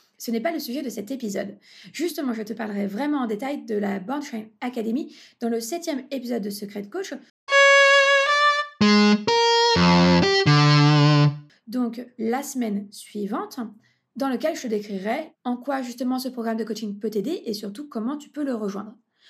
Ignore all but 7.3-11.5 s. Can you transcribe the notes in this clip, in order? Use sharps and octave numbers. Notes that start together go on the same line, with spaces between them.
C#5
D5
G#3
A#4
F2
G4
D3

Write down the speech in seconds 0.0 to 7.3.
ce n'est pas le sujet de cet épisode. Justement, je te parlerai vraiment en détail de la Born Train Academy dans le septième épisode de Secret Coach,